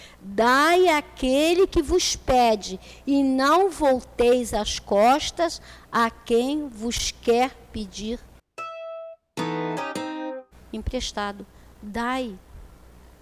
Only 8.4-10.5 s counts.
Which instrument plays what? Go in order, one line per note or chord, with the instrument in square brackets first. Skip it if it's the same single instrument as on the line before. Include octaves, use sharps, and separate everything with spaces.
[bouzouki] E5
[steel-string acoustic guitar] E3 D#4 [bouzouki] A3 B3
[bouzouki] C#4 D#4 G4
[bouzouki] C4 [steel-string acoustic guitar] D#4